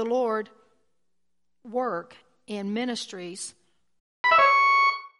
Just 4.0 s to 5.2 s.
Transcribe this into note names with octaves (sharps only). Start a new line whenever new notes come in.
B5
E5
C#5
C#6